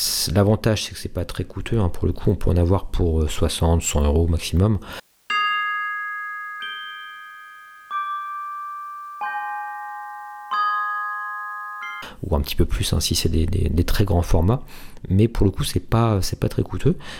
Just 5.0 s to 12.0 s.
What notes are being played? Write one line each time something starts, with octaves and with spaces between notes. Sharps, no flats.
D#6 G#6 C7 F7
G6 D7 G7
D6 G6 D7
G#5 C6 G6 A#6
C6 D#6 G#6
F6 C7 G7